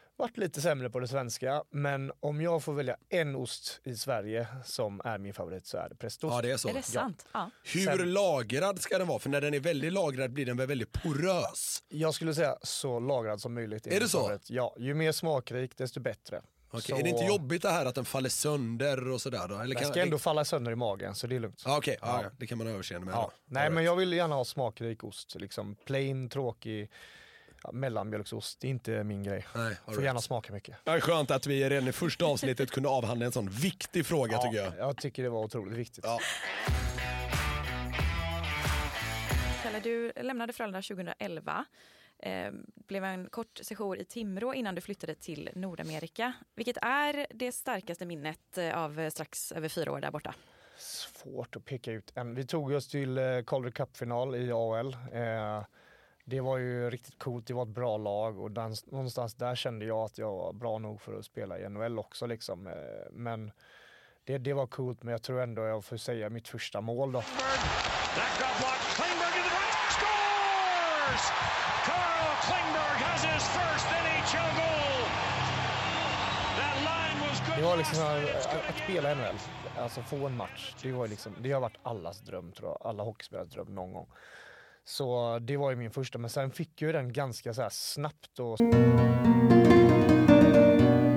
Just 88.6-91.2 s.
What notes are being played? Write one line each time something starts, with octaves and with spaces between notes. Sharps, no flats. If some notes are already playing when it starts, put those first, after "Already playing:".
Already playing: A#3
B2
B2
A#3
A#3 F4
D#4
F4
B2
D#4
B2
D#4
A#3 D4
D#4
A#3 D4
B2